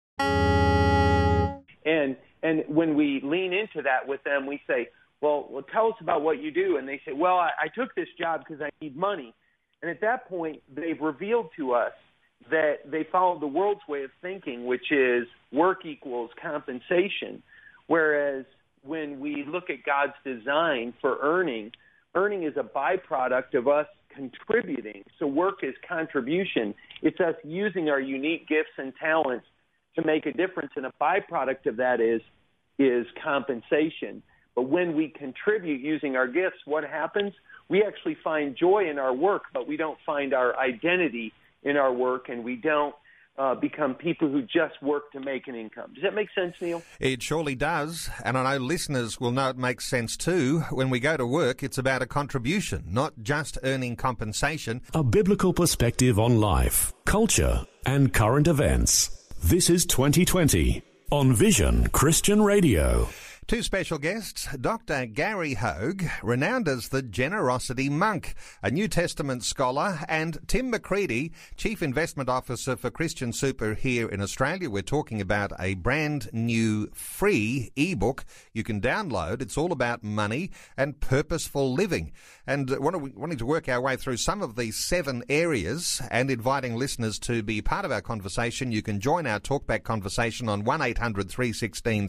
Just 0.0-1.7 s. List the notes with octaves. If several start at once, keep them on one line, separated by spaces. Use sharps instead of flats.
E2 G2 C#4 G#4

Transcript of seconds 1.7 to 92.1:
and and when we lean into that with them, we say, well, well, tell us about what you do. And they say, well, I, I took this job because I need money. And at that point, they've revealed to us that they follow the world's way of thinking, which is work equals compensation. Whereas when we look at God's design for earning, earning is a byproduct of us contributing. So work is contribution. It's us using our unique gifts and talents to make a difference. And a byproduct of that is is compensation. But when we contribute using our gifts, what happens? We actually find joy in our work, but we don't find our identity in our work, and we don't uh, become people who just work to make an income. Does that make sense, Neil? It surely does. And I know listeners will know it makes sense too. When we go to work, it's about a contribution, not just earning compensation. A biblical perspective on life, culture, and current events. This is 2020 on Vision Christian Radio. Two special guests, Dr. Gary Hoag, renowned as the Generosity Monk, a New Testament scholar, and Tim McCready, Chief Investment Officer for Christian Super here in Australia. We're talking about a brand new free ebook you can download. It's all about money and purposeful living. And wanting to work our way through some of these seven areas and inviting listeners to be part of our conversation, you can join our talkback conversation on 1-800 316